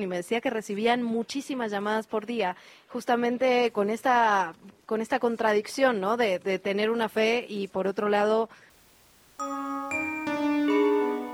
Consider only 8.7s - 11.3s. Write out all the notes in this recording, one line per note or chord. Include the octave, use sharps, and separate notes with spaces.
C#4 D#6
D#4 D7
D4 D5
D#4 G#4 B5 C#7
B3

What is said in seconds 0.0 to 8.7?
Y me decía que recibían muchísimas llamadas por día, justamente con esta, con esta contradicción, ¿no? De, de tener una fe y por otro lado